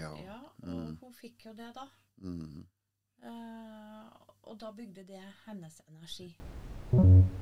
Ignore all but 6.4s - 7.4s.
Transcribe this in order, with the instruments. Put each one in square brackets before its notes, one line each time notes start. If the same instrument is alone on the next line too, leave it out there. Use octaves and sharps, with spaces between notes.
[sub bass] B2
F#3
F#2